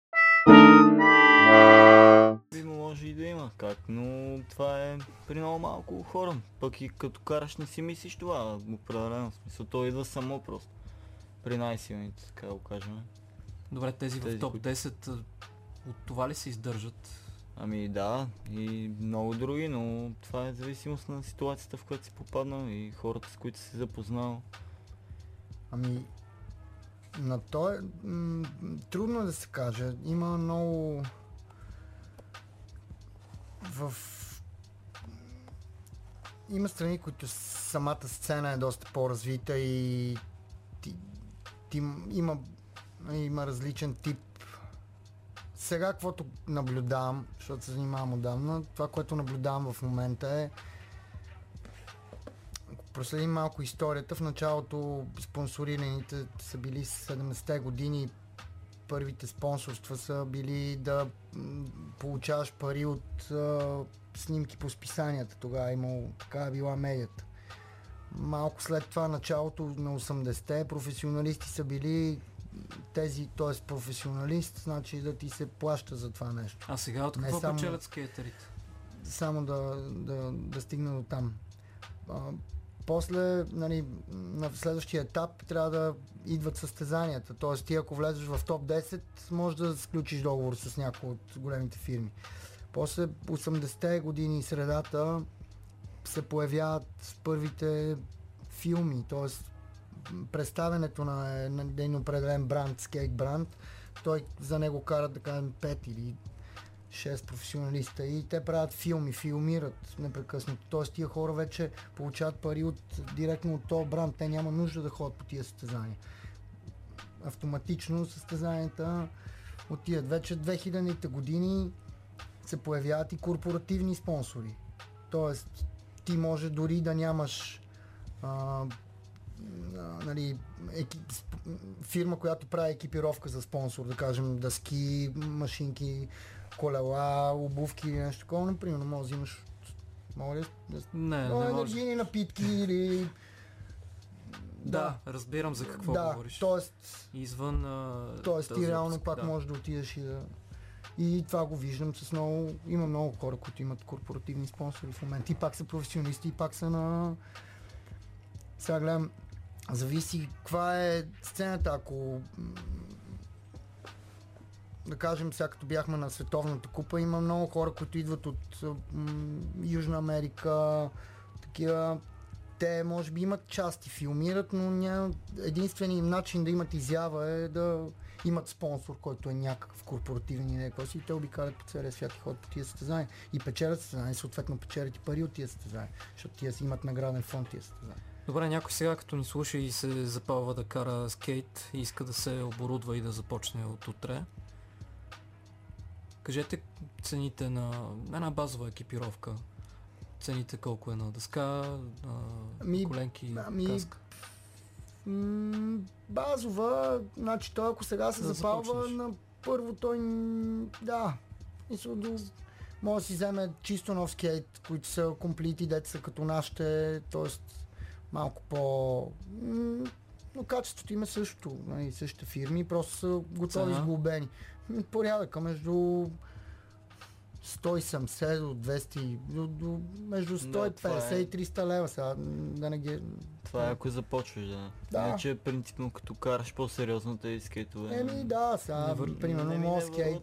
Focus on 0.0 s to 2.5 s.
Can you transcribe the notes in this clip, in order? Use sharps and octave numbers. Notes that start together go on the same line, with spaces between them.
E5
D#3 A3 D4 A#4 D#6
G4 B5
A2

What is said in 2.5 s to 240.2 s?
би може и да има как, но това е при много малко хора. Пък и като караш не си мислиш това, определено. Смисъл, то идва само просто. При най-силните, така го кажем. Добре, тези, в Тези, топ които- 10 а, от това ли се издържат? Ами да, и много други, но това е зависимост на ситуацията, в която си попаднал и хората, с които си запознал. Ами, на то е м- трудно е да се каже. Има много в има страни, които самата сцена е доста по-развита и ти, ти, има, има различен тип сега, каквото наблюдавам, защото се занимавам отдавна, това, което наблюдавам в момента е проследим малко историята, в началото спонсорираните са били 70-те години, първите спонсорства са били да получаваш пари от а, снимки по списанията. Тогава е имало, така е била медията. Малко след това, началото на 80-те, професионалисти са били тези, т.е. професионалист, значи да ти се плаща за това нещо А сега от Не какво само- печелят скейтерите? само да, да, да стигна до там. А, после, нали, на следващия етап трябва да идват състезанията. Тоест ти ако влезеш в топ 10, можеш да сключиш договор с някои от големите фирми. После 80-те години средата се появяват първите филми, т.е. представенето на, един определен бранд, скейт бранд, той за него карат да кажем 5 или 6 професионалиста и те правят филми, филмират непрекъснато. Тоест тия хора вече получават пари от, директно от този бранд. Те няма нужда да ходят по тия състезания. Автоматично състезанията отиват. Вече 2000-те години се появяват и корпоративни спонсори. Тоест ти може дори да нямаш а, нали, екип, фирма, която прави екипировка за спонсор, да кажем дъски, машинки, колела, обувки или нещо такова, например, може да взимаш мога ли да... Не, Но не енергийни може. напитки или... Да, разбирам за какво да, говориш. Тоест, Извън а, тоест ти реално пак да. можеш да отидеш и да... И това го виждам с много... Има много хора, които имат корпоративни спонсори в момента. И пак са професионалисти, и пак са на... Сега гледам, зависи каква е сцената, ако да кажем, сега като бяхме на Световната купа, има много хора, които идват от м, Южна Америка, такива. Те може би имат части, филмират, но ня... единственият им начин да имат изява е да имат спонсор, който е някакъв корпоративен и някакъв си и те обикалят по целия свят и ходят по тия състезания. И печелят състезания, съответно печелят и пари от тия състезания, защото тия си имат награден фонд тия състезания. Добре, някой сега като ни слуша и се запалва да кара скейт и иска да се оборудва и да започне от утре. Кажете цените на една базова екипировка. Цените колко е на дъска, на Ами, коленки, ами, каска. М, базова, значи той ако сега се Да запалва започнеш. на първо той, да, мисля, до, може да си вземе чисто нов скейт, които са комплити, деца като нашите, т.е. малко по... но качеството им е същото, нали, същите фирми, просто са готови Цена? сглобени. М, Порядъка между 170 до 200, до, до, между 150 това е. и 300 лева сега, да не ги... Това е ако започваш, да. Да. Иначе принципно като караш по-сериозно тези скейтове. Еми да, сега, вър- примерно, не не скейт.